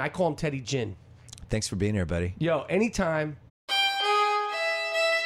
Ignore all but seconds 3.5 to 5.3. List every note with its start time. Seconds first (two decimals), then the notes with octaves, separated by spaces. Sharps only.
3.69 G5
4.02 G#4
4.50 E5
4.93 E5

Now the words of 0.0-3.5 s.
I call him Teddy Ginn. Thanks for being here, buddy. Yo, anytime.